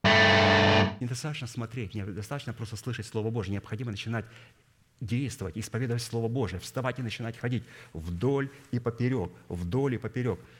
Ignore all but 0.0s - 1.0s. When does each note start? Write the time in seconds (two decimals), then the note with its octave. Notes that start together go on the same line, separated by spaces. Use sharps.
0.05 G2 A3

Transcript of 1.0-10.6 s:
недостаточно смотреть, недостаточно просто слышать Слово Божье, необходимо начинать действовать, исповедовать Слово Божие, вставать и начинать ходить вдоль и поперек, вдоль и поперек.